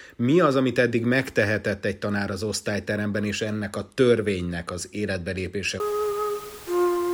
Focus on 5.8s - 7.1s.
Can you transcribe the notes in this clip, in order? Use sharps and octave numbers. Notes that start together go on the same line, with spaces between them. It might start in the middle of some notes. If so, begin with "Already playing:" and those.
Already playing: G#4
F4